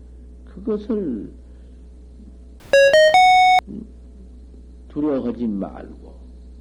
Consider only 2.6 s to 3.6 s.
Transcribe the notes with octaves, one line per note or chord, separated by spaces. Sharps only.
C#5
D#5
F#5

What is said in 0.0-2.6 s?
그것을